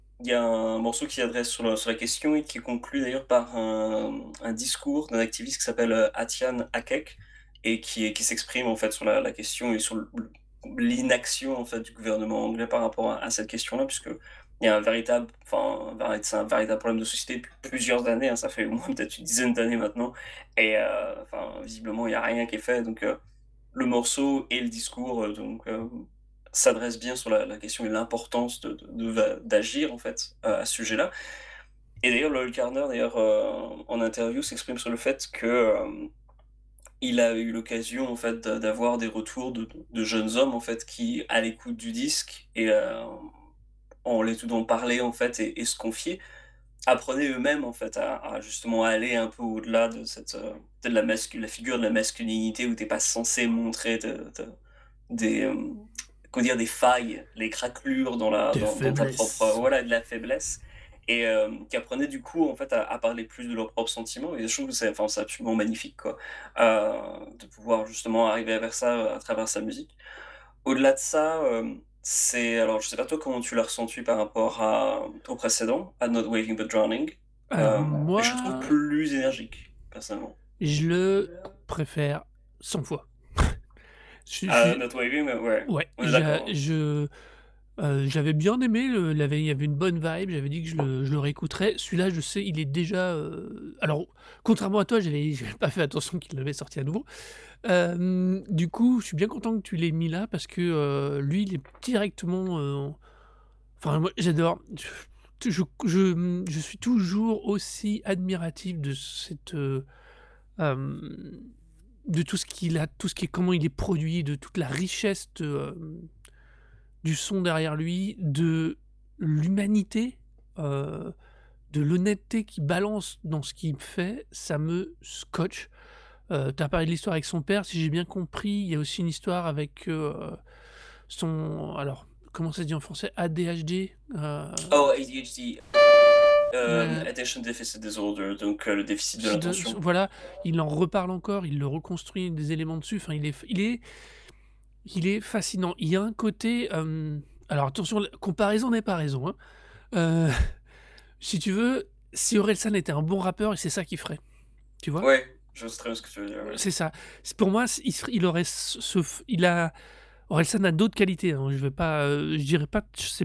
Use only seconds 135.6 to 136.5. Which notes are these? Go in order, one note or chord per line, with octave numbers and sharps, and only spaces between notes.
D5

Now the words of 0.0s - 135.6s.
il y a un morceau qui adresse sur la, question et qui conclut d'ailleurs par un, discours d'un activiste qui s'appelle euh, Atian Akek et qui, s'exprime en fait sur la, question et sur l'inaction en fait du gouvernement anglais par rapport à, cette question-là, puisque il y a un véritable, enfin, c'est un véritable problème de société depuis plusieurs années. Hein, ça fait au moins peut-être une dizaine d'années maintenant, et euh, enfin, visiblement il n'y a rien qui est fait. Donc euh, le morceau et le discours, donc s'adresse bien sur la, question et l'importance d'agir de, de, en fait à ce sujet-là. Et d'ailleurs, Loyal Carner, d'ailleurs, euh, en interview, s'exprime sur le fait que euh, il a eu l'occasion en fait d'avoir des retours de, de, jeunes hommes en fait qui, à l'écoute du disque et euh, en l'écoutant parler en fait et, se confier, apprenaient eux-mêmes en fait à, justement aller un peu au-delà de cette de la, la figure de la masculinité où t'es pas censé montrer de, des comment dire, des failles, les craquelures dans, la, dans, dans, ta propre, voilà, de la faiblesse, et euh, qui apprenaient du coup en fait à, à, parler plus de leurs propres sentiments. Et je trouve que c'est enfin, absolument magnifique, quoi, euh, de pouvoir justement arriver vers ça à travers sa musique. Au-delà de ça, euh, c'est alors je sais pas toi comment tu l'as ressenti par rapport à, au précédent, à Not Waving but Drowning. Euh, moi, je trouve plus énergique personnellement. Je le préfère 100 fois. Je, ah, mais ouais. Ouais, je, euh, j'avais bien aimé, le, il y avait une bonne vibe, j'avais dit que je le, je le réécouterais. Celui-là, je sais, il est déjà. Euh... Alors, contrairement à toi, j'avais pas fait attention qu'il l'avait sorti à nouveau. Euh, du coup, je suis bien content que tu l'aies mis là parce que euh, lui, il est directement. Euh, enfin, moi, j'adore. Je, je, je, je, suis toujours aussi admiratif de cette. Euh, de tout ce qu'il a, tout ce qui est comment il est produit, de toute la richesse euh, du son derrière lui, de l'humanité, euh, de l'honnêteté qui balance dans ce qu'il fait, ça me scotche. Euh, tu as parlé de l'histoire avec son père, si j'ai bien compris, il y a aussi une histoire avec euh, son... Alors, comment ça se dit en français? ADHD euh... Oh, ADHD,